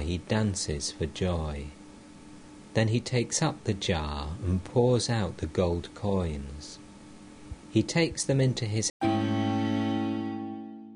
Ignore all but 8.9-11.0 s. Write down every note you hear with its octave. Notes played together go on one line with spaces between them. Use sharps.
G#2 A3 C#4 E4 G5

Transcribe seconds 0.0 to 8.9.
he dances for joy. Then he takes up the jar and pours out the gold coins. He takes them into his